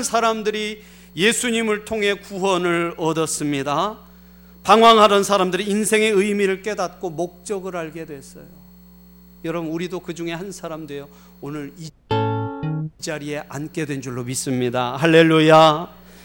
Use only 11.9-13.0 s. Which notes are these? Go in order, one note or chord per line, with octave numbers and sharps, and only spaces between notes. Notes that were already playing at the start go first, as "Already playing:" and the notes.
A2 C#4 A4
D#3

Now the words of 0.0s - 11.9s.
사람들이 예수님을 통해 구원을 얻었습니다. 방황하던 사람들이 인생의 의미를 깨닫고 목적을 알게 됐어요. 여러분, 우리도 그 중에 한 사람 되어 오늘 이